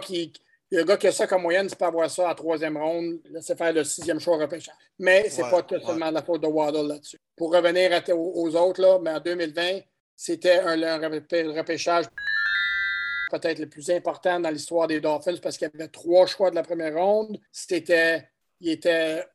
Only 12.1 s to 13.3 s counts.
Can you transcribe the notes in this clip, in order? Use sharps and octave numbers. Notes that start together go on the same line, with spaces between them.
G#6
A6
F6
G6
B6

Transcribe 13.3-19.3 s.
peut-être le plus important dans l'histoire des Dolphins parce qu'il y avait trois choix de la première ronde. C'était, il était